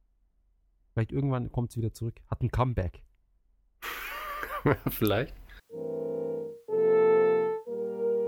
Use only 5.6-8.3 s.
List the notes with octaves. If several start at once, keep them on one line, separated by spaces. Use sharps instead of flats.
G2 E3 A3 C4 A#4
C3 F3 A#3 A4
A#2 G3 A#3 A#4